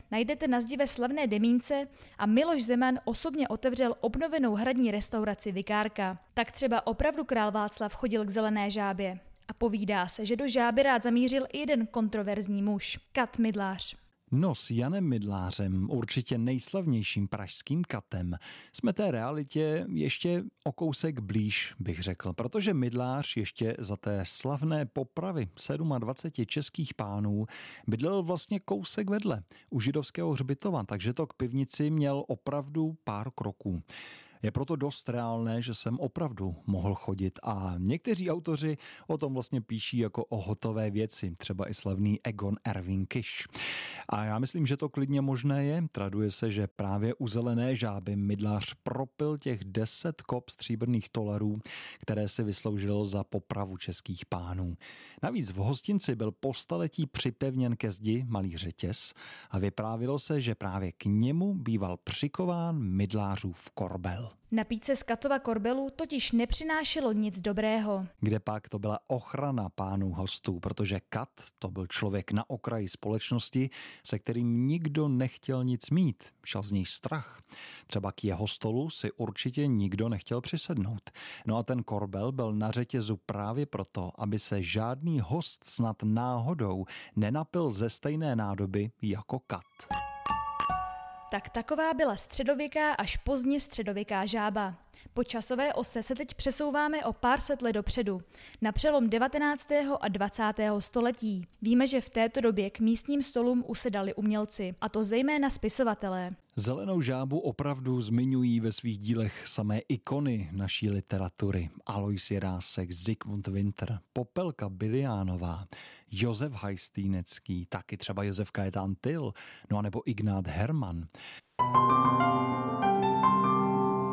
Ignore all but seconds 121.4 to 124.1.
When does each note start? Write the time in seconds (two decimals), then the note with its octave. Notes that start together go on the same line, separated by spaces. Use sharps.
121.59 B2 B5
121.74 B2 C6
121.89 C4 D6
122.04 B2 C6
122.20 C4 F5
122.36 B2
122.52 C4
122.67 A3
122.82 G3 G5
122.97 C3
123.02 A5
123.13 G3
123.23 C6
123.28 G3
123.43 C3 D6
123.59 G3
123.75 C3
123.89 C3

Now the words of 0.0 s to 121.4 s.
najdete na zdi ve slavné Demínce a Miloš Zeman osobně otevřel obnovenou hradní restauraci Vikárka. Tak třeba opravdu král Václav chodil k zelené žábě. A povídá se, že do žáby rád zamířil i jeden kontroverzní muž, Kat Midlář. No s Janem Midlářem, určitě nejslavnějším pražským katem, jsme té realitě ještě o kousek blíž, bych řekl, protože Midlář ještě za té slavné popravy 27 českých pánů bydlel vlastně kousek vedle u židovského hřbitova, takže to k pivnici měl opravdu pár kroků. Je proto dost reálné, že jsem opravdu mohl chodit a někteří autoři o tom vlastně píší jako o hotové věci, třeba i slavný Egon Erwin Kish. A já myslím, že to klidně možné je. Traduje se, že právě u zelené žáby mydlář propil těch 10 kop stříbrných tolarů, které si vysloužil za popravu českých pánů. Navíc v hostinci byl po staletí připevněn ke zdi malý řetěz a vyprávilo se, že právě k němu býval přikován mydlářův korbel. Napít se z Katova korbelu totiž nepřinášelo nic dobrého. Kde pak to byla ochrana pánů hostů, protože Kat to byl člověk na okraji společnosti, se kterým nikdo nechtěl nic mít. Šel z něj strach. Třeba k jeho stolu si určitě nikdo nechtěl přisednout. No a ten korbel byl na řetězu právě proto, aby se žádný host snad náhodou nenapil ze stejné nádoby jako Kat. Tak taková byla středověká až pozdně středověká žába. Po časové ose se teď přesouváme o pár set let dopředu, na přelom 19. a 20. století. Víme, že v této době k místním stolům usedali umělci, a to zejména spisovatelé. Zelenou žábu opravdu zmiňují ve svých dílech samé ikony naší literatury. Alois Jirásek, Zygmunt Winter, Popelka Biliánová, Josef Hajstýnecký, taky třeba Josef Kajetán Tyl, no a nebo Ignát Herman.